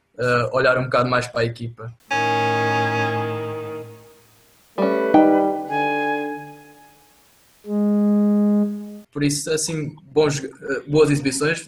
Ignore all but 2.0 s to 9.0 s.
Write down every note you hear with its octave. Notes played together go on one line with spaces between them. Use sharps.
A2 D#3 C#4
G3 A3 C#4 B4
G3 D#4 G5
D3 G#5
G#3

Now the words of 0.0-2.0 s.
eh, olhar um bocado mais para a equipa.